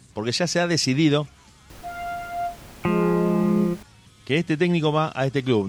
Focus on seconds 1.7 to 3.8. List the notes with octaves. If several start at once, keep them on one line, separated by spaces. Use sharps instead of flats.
F5
F3 G#3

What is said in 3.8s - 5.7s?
que este técnico va a este club.